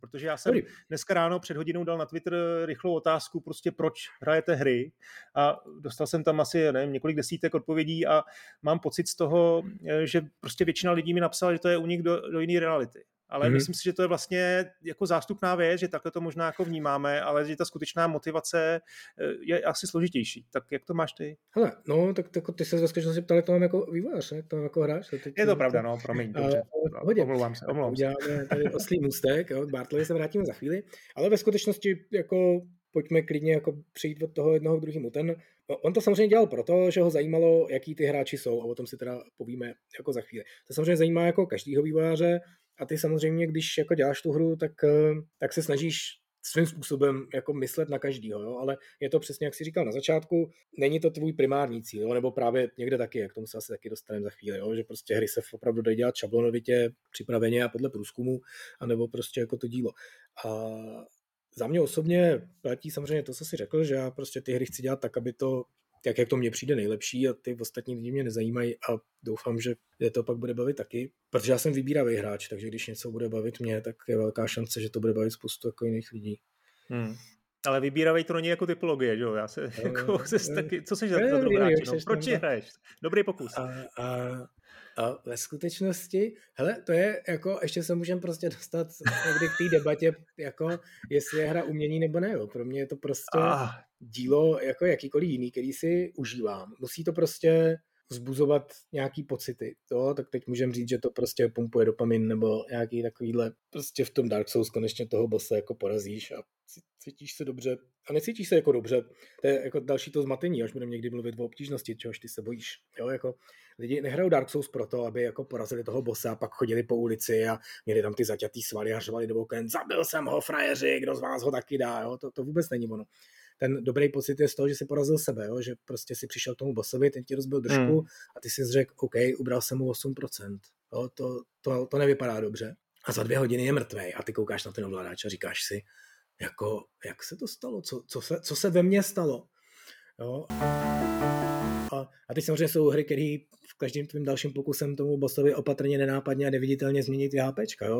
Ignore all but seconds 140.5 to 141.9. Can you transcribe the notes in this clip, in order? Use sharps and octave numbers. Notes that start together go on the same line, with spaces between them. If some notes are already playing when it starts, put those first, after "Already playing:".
Already playing: D2
D3
D2
E4
D3
E4
D2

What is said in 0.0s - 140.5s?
Protože já jsem Dobrý. dneska ráno před hodinou dal na Twitter rychlou otázku, prostě proč hrajete hry a dostal jsem tam asi nevím, několik desítek odpovědí a mám pocit z toho, že prostě většina lidí mi napsala, že to je u nich do, do jiné reality. Ale mm-hmm. myslím si, že to je vlastně jako zástupná věc, že takhle to možná jako vnímáme, ale že ta skutečná motivace eh, je asi složitější. Tak jak to máš ty? Hele, no, tak, tak ty se ve skutečnosti ptali, to mám jako vývojář, ne? To mám jako hráč. Teď, je to pravda, no, promiň, dobře. Ale, omlouvám se, omlouvám se. Uděláme tady oslý můstek, jo, k Bartlovi se vrátíme za chvíli, ale ve skutečnosti jako pojďme klidně jako přijít od toho jednoho k druhému. Ten, on to samozřejmě dělal proto, že ho zajímalo, jaký ty hráči jsou a o tom si teda povíme jako za chvíli. To samozřejmě zajímá jako každýho vývojáře a ty samozřejmě, když jako děláš tu hru, tak, eh, tak se snažíš svým způsobem jako myslet na každýho, jo? ale je to přesně, jak jsi říkal na začátku, není to tvůj primární cíl, jo? nebo právě někde taky, jak tomu se asi taky dostaneme za chvíli, jo? že prostě hry se opravdu dají dělat šablonovitě, připraveně a podle průzkumu, anebo prostě jako to dílo. A za mě osobně platí samozřejmě to, co jsi řekl, že já prostě ty hry chci dělat tak, aby to, tak jak to mně přijde nejlepší a ty ostatní lidi mě nezajímají a doufám, že je to pak bude bavit taky, protože já jsem vybíravý hráč, takže když něco bude bavit mě, tak je velká šance, že to bude bavit spoustu jako jiných lidí. Hmm. Ale vybíravej to není jako typologie, že jo? Já se, no, jako, no, se taky, co jsi za to dobrý hráč? No, proč hraješ? Dobrý pokus. A, a, a ve skutečnosti, hele, to je jako, ještě se můžeme prostě dostat někdy k té debatě, jako jestli je hra umění nebo ne, jo. Pro mě je to prostě ah. dílo jako jakýkoliv jiný, který si užívám. Musí to prostě vzbuzovat nějaký pocity, to, tak teď můžeme říct, že to prostě pumpuje dopamin nebo nějaký takovýhle, prostě v tom Dark Souls konečně toho bossa jako porazíš a cítíš se dobře a necítíš se jako dobře. To je jako další to zmatení, až budeme někdy mluvit o obtížnosti, čehož ty se bojíš. Jo, jako lidi nehrajou Dark Souls proto, aby jako porazili toho bossa a pak chodili po ulici a měli tam ty zaťatý svaly a řvali do oken, zabil jsem ho, frajeři, kdo z vás ho taky dá, jo? To, to vůbec není ono ten dobrý pocit je z toho, že si porazil sebe, jo? že prostě si přišel k tomu bossovi, ten ti rozbil držku hmm. a ty si řekl, OK, ubral jsem mu 8%. Jo? To, to, to nevypadá dobře. A za dvě hodiny je mrtvý a ty koukáš na ten ovladač a říkáš si, jako, jak se to stalo, co, co, se, co se ve mně stalo. Jo?